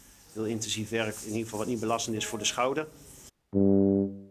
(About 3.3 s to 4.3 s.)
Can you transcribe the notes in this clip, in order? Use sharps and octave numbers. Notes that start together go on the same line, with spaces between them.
G2